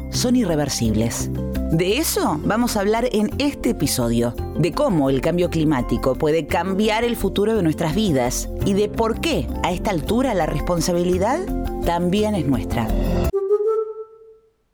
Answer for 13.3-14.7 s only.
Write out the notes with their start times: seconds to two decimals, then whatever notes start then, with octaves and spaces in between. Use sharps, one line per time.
13.33 G4
13.49 G#4
13.65 A4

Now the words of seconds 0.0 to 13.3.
son irreversibles. De eso vamos a hablar en este episodio, de cómo el cambio climático puede cambiar el futuro de nuestras vidas y de por qué a esta altura la responsabilidad también es nuestra.